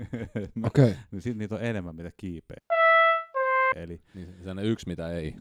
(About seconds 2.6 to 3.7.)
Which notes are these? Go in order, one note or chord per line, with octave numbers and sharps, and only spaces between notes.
E5
C5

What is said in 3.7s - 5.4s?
Eli niin se on yksi, mitä ei.